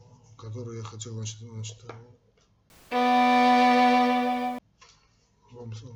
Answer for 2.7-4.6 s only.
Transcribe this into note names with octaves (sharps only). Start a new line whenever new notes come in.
B3 D5